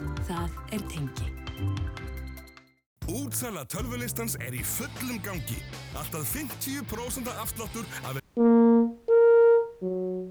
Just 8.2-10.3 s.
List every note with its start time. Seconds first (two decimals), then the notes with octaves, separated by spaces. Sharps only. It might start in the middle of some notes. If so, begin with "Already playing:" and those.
8.38 A#3
9.09 A#4
9.82 F#3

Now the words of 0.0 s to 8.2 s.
Það er Tengi. Útsala tölvulistans er í fullum gangi. Alltaf 50% afsláttur af